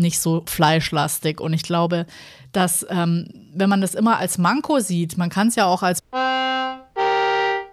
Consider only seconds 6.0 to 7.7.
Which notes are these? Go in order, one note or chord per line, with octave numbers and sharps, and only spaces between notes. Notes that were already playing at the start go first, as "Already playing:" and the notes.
C4
G4 A#4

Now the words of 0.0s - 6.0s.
nicht so fleischlastig. Und ich glaube, dass ähm, wenn man das immer als Manko sieht, man kann es ja auch als